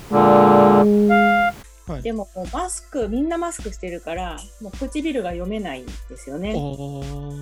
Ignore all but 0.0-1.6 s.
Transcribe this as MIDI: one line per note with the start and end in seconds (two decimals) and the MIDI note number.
0.12 0.81 46
0.12 0.81 50
0.12 1.53 56
1.10 1.49 77